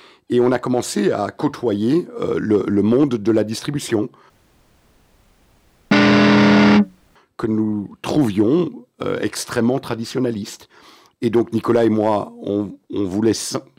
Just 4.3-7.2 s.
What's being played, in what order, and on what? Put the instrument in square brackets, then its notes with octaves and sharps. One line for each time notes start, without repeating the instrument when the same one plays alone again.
[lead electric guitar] G#3 D4